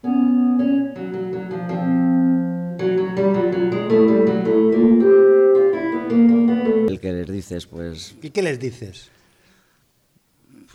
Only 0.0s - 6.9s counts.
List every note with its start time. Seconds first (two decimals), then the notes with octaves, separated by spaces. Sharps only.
0.03 B3 C#4
0.59 C#4
0.96 F#3
1.14 F#3
1.33 F#3
1.51 F3
1.69 F3 C4
2.79 F#3
2.97 F#3
3.17 G3
3.34 F#3 F4
3.52 F#3
3.72 G#3
3.90 A3 E4
4.08 G3
4.27 F#3
4.45 A3 E4
4.72 A#3 F4
5.00 C4 G4
5.55 F4
5.73 E4
5.92 B3
6.10 A#3
6.29 A#3
6.48 B3
6.65 A3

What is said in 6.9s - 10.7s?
el que les dices, pues ¿Y qué les dices?